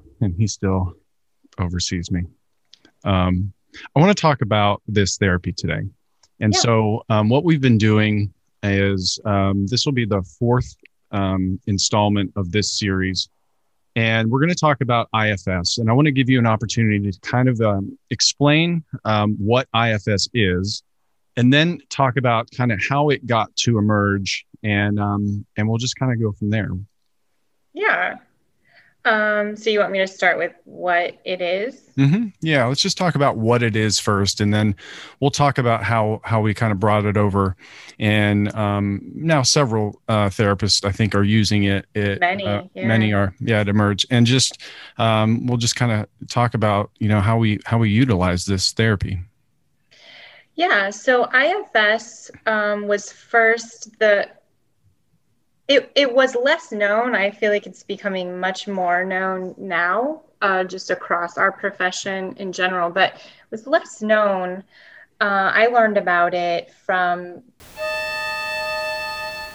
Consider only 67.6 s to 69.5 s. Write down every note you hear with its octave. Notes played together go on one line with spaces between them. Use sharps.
D#5 A5